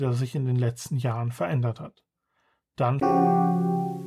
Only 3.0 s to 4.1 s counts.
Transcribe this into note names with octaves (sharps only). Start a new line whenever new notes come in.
C#3 F3 F#4 G4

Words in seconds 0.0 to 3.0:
der sich in den letzten Jahren verändert hat. Dann